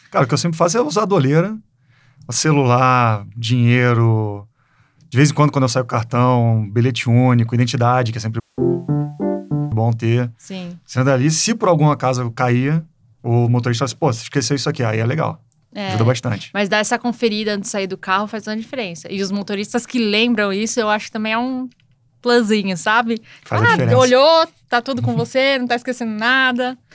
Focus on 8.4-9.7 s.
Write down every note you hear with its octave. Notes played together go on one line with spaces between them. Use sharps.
C3 F3
D3
G3 D4 F4
D3